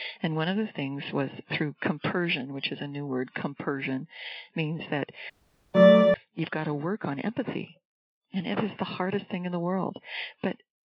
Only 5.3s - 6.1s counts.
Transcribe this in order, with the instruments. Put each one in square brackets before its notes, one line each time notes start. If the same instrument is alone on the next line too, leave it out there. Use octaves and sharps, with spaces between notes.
[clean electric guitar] F#3 A3 [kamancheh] D5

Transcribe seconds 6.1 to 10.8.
you've got to work on empathy and it is the hardest thing in the world. But